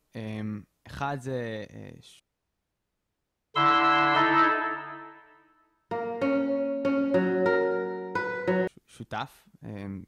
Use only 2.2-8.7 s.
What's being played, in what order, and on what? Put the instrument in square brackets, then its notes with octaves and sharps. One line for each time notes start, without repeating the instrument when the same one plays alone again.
[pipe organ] D3 E4 C6 E6
D#4 E4 A4
[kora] A#3
C#4
C#4
F#3
A#4
B4
F#3